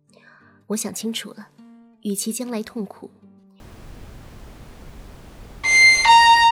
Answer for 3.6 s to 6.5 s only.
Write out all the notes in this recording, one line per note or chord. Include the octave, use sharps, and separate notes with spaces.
C7
A#5